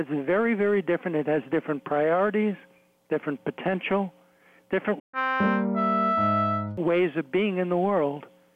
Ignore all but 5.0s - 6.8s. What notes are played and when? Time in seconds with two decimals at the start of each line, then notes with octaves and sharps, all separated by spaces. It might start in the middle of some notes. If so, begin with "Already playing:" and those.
5.15 C4
5.40 G3 A#3
5.77 E5
6.17 G#2